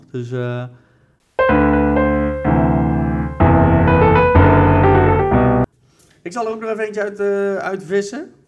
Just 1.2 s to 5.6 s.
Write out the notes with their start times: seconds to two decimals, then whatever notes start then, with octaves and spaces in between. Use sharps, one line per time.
1.39 C5
1.49 D2 D3 B4
1.73 B4
1.96 C5
2.45 D2 C3 E3
3.40 F#1 E2 C3 E3
3.87 B4
4.01 A4
4.15 B4
4.35 F#1 F#2 D3
4.83 G4
4.95 F#4
5.06 A4
5.19 G4
5.31 C2 B2